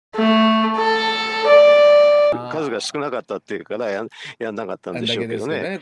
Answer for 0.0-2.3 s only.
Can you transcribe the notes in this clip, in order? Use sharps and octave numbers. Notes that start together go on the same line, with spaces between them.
A3
A4
D5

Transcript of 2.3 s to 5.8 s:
数が少なかったっていうからやんやんなかったんでしょうけどね。